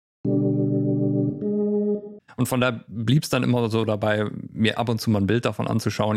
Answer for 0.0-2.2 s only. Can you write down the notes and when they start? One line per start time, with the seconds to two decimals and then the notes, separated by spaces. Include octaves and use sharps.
0.25 B2 D3 G3
1.41 G#3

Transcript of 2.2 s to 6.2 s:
Und von da blieb es dann immer so dabei, mir ab und zu mal ein Bild davon anzuschauen.